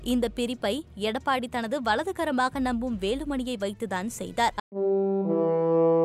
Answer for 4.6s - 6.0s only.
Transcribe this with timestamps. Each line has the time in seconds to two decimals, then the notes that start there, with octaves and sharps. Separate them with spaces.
4.74 G3
5.25 E3